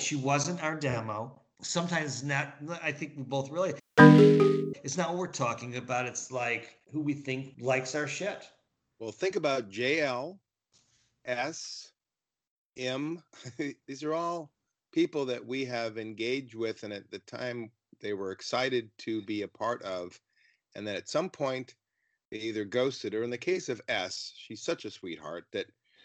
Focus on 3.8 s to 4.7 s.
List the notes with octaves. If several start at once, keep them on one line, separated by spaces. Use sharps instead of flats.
D#3 G3 B3 D4 A#4
G#4
G4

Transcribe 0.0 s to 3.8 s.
She wasn't our demo. Sometimes not. I think we both really.